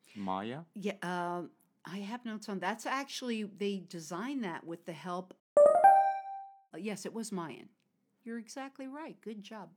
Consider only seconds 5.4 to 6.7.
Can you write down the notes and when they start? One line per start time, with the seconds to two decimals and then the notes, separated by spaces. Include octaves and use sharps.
5.57 D5
5.66 D#5
5.75 F5
5.84 G5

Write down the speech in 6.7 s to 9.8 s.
Yes, it was Mayan. You're exactly right. Good job.